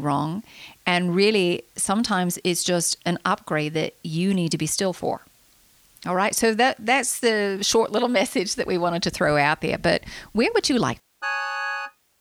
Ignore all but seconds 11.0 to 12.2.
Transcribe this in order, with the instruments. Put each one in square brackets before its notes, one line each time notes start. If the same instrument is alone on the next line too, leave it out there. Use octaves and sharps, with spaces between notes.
[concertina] C#5 G#5 A5 D#6 F#6